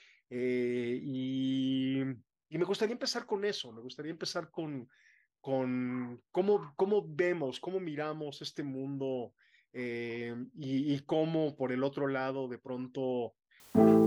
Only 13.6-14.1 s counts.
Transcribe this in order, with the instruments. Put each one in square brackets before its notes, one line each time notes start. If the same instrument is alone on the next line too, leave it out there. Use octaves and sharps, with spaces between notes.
[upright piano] A2 E3 A3 E4 G4